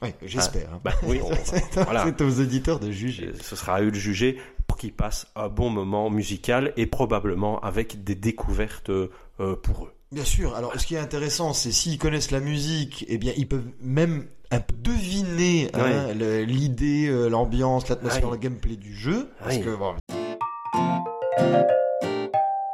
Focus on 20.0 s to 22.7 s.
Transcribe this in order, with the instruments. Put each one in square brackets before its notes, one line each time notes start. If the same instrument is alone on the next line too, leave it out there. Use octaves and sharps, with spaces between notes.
[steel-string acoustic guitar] A#2 A3 D4 F4
[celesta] A#5 D6
A#5
[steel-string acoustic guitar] D2 C3 F3 A#3 F4 [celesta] A5 C6
[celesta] F5 A5
A#4
C5
F5
[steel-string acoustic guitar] C3 D#3 G3 A#3 F4 [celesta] C5 D#5
[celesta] D5 F5
C5 D#5
[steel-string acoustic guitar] A#2 A3 D4 G4 A#4
[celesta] D#5 G5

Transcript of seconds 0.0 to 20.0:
Oui, j'espère. hein. Bah, oui, on- C'est voilà. c'est aux éditeurs de juger. Ce sera à eux de juger pour qu'ils passent un bon moment musical et probablement avec des découvertes euh, pour eux. Bien sûr. Alors, ce qui est intéressant, c'est s'ils connaissent la musique, eh bien, ils peuvent même un peu deviner hein, l'idée, euh, l'ambiance, l'atmosphère, Oui. le gameplay du jeu, parce Oui. que bon,